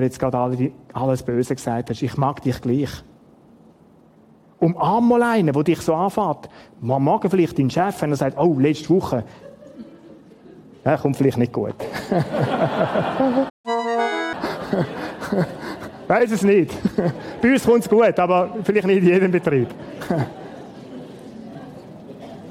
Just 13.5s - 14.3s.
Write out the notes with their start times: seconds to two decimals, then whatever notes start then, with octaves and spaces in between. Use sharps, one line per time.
13.67 A#3 B5
13.78 B5
13.83 A#3 A#5
13.98 G#4 F#5
14.12 E4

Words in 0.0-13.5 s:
jetzt gerade alles Böse gesagt hast, ich mag dich gleich. Umarm mal einen, der dich so anfährt. Man mag vielleicht deinen Chef, wenn er sagt, oh, letzte Woche. Ja, kommt vielleicht nicht gut.